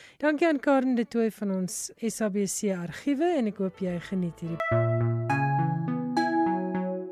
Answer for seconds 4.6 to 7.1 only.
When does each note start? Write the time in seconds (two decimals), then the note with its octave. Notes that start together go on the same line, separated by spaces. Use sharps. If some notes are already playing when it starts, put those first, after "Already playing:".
Already playing: E5
4.72 A#2
5.01 A#2
5.30 C#3 G#5
5.59 E3
5.88 B3
6.17 E4 G#5
6.46 F#3
6.75 F#3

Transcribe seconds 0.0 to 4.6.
Dankie aan Karen de Tooy van ons SABC argiewe en ek hoop jy geniet hierdie